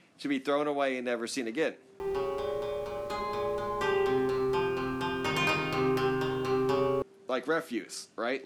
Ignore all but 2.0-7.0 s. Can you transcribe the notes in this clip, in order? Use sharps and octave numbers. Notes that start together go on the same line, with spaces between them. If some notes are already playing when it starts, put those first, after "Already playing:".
Already playing: F3 G4
C#3
A#2
A#2
A#2
G#3 G#4
A#2
G#3
F3 G4
C3
C3
F3
C3
F3
D#3 D#4
F4
D#3 D#4
C3
C3
D#3
C3
C#3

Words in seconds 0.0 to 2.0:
to be thrown away and never seen again.